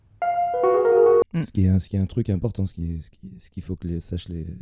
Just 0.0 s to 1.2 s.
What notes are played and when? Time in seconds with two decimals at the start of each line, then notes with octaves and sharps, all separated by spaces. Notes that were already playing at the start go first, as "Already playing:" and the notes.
0.22 F5
0.54 B4
0.63 F#4
0.74 G#4
0.85 A#4
0.92 F#4
0.96 G#4
1.06 F#4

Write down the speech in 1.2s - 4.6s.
Mm. Ce, qui est un, ce qui est un truc important, ce qu'il ce qui, faut que les, sachent les,